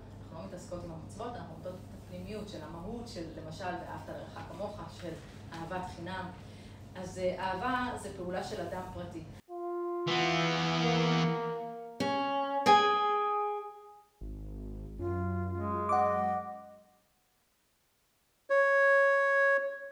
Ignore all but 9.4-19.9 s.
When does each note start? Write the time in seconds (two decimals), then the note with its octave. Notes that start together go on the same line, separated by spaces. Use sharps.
9.50 F4
10.07 E3 B3
10.83 A#3
12.00 C#4
12.66 G#4 G5 G#5
14.21 G#1
14.99 F#2 F4
15.53 G#3
15.89 D#5 F#5 D6
18.50 C#5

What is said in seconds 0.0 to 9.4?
אנחנו לא מתעסקות עם המצוות, אנחנו לומדות את הפנימיות של המהות של למשל ואהבת לרעך כמוך, של אהבת חינם. אז אה, אהבה זה פעולה של אדם פרטי,